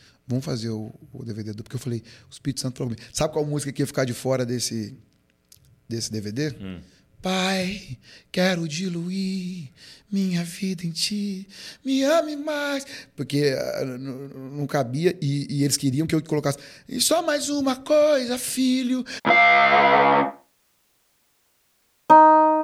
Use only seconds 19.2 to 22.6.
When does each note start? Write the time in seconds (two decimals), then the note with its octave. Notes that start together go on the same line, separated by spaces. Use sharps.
19.26 C#2 F5
22.10 D#4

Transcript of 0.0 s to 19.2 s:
Vamos fazer o, o DVD do. Porque eu falei, o Espírito Santo falou comigo. Sabe qual música que ia ficar de fora desse, desse DVD? Pai, quero diluir minha vida em ti, me ame mais. Porque n- não cabia e, e eles queriam que eu colocasse. E só mais uma coisa, filho.